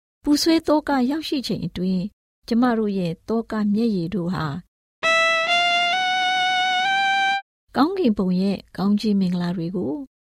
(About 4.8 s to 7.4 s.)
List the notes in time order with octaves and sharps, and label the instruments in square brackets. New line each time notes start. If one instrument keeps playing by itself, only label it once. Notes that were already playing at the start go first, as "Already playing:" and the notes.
[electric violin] E5
F5
F#5
G5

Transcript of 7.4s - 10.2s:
ကောင်းကင်ဘုံရဲ့ကောင်းကြီးမင်္ဂလာတွေကို